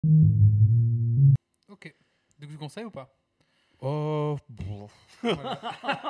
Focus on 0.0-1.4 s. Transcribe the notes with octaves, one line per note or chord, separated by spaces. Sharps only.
D#3
G#2
G#2
A#2
C#3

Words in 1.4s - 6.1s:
Ok. Donc, tu conseilles ou pas? Oh, bon.